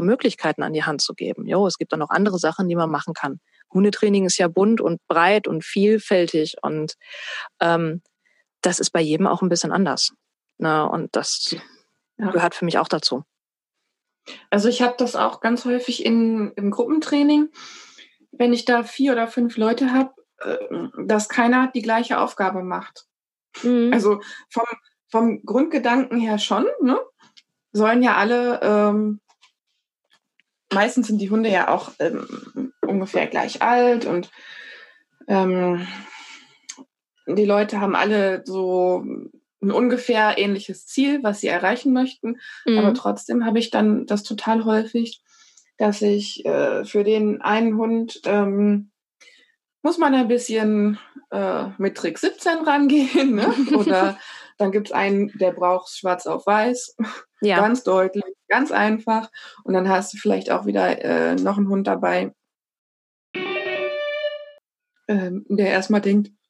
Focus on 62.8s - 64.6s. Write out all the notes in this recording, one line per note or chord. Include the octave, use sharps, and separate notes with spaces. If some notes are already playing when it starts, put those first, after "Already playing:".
F#4
G4
D#5
F#4
D5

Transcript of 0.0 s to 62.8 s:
Möglichkeiten an die Hand zu geben. Jo, es gibt dann noch andere Sachen, die man machen kann. Hundetraining ist ja bunt und breit und vielfältig und ähm, das ist bei jedem auch ein bisschen anders. Ne? Und das ja. gehört für mich auch dazu. Also ich habe das auch ganz häufig in, im Gruppentraining, wenn ich da vier oder fünf Leute habe, äh, dass keiner die gleiche Aufgabe macht. Mhm. Also vom, vom Grundgedanken her schon, ne? sollen ja alle, ähm, meistens sind die Hunde ja auch ähm, ungefähr gleich alt und ähm, die Leute haben alle so ein ungefähr ähnliches Ziel, was sie erreichen möchten. Mhm. Aber trotzdem habe ich dann das total häufig, dass ich äh, für den einen Hund ähm, muss man ein bisschen äh, mit Trick 17 rangehen. Ne? Oder dann gibt es einen, der braucht schwarz auf weiß. Ja. Ganz deutlich, ganz einfach. Und dann hast du vielleicht auch wieder äh, noch einen Hund dabei,